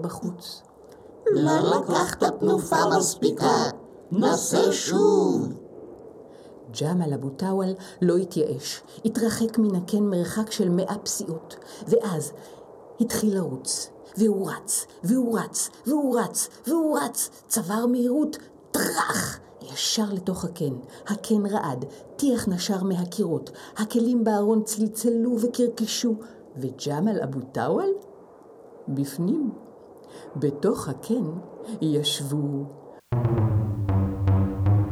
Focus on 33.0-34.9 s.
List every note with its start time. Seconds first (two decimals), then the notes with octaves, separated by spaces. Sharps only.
33.12 B2
33.25 A#2
33.37 A2
33.49 G2
33.89 G2
34.27 G2
34.66 G#2